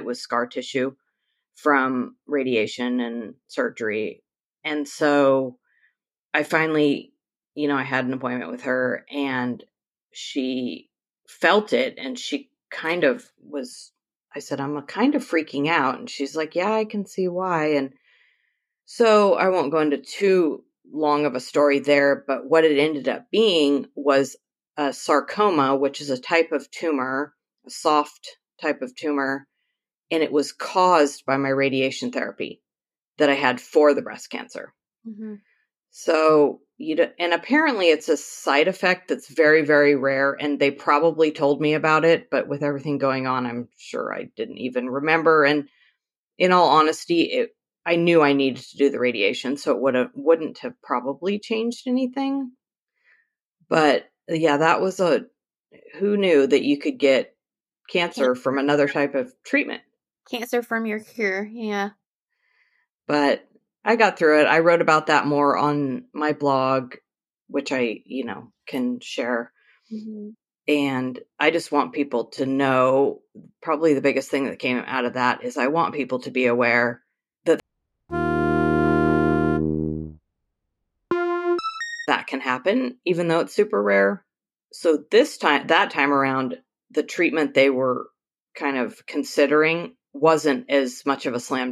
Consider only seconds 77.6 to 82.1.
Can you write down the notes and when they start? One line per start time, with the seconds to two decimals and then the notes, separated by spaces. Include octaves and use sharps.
78.12 D#2 F4
81.11 F4
81.58 E6
81.80 A#6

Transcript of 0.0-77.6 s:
was scar tissue from radiation and surgery. And so I finally, you know, I had an appointment with her and she felt it and she kind of was I said, I'm a kind of freaking out. And she's like, Yeah, I can see why. And so I won't go into too long of a story there, but what it ended up being was a sarcoma, which is a type of tumor, a soft type of tumor. And it was caused by my radiation therapy that I had for the breast cancer. Mm-hmm. So you do, and apparently it's a side effect that's very very rare and they probably told me about it but with everything going on I'm sure I didn't even remember and in all honesty it I knew I needed to do the radiation so it would have wouldn't have probably changed anything. But yeah that was a who knew that you could get cancer. from another type of treatment. Cancer from your cure yeah. But I got through it. I wrote about that more on my blog, which I, you know, can share. Mm-hmm. And I just want people to know probably the biggest thing that came out of that is I want people to be aware that